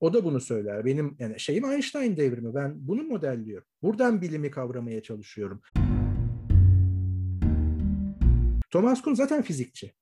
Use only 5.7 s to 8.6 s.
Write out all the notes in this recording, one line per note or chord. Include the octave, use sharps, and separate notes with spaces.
G1
A#2
F#2
D#2
G3
A#1